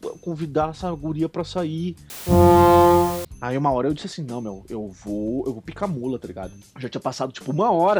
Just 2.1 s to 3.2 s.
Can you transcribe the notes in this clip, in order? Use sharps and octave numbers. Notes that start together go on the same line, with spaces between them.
F1 F#2 F3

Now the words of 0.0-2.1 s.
convidar essa guria pra sair?